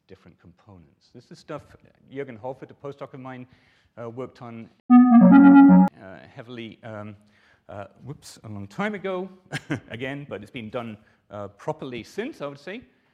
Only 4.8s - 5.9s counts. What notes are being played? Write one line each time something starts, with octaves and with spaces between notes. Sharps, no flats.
B3
A#3
F#3
C#4
C#4
C#4
F#3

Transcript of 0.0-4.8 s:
different components? This is stuff Jürgen Holfort, a postdoc of mine, uh, worked on